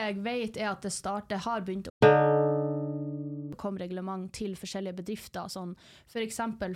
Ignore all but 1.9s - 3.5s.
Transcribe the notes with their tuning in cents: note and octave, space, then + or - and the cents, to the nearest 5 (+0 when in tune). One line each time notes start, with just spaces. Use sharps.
D3 -25 D#4 -30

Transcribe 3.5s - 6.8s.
å komme reglement til forskjellige bedrifter. Sånn, eksempel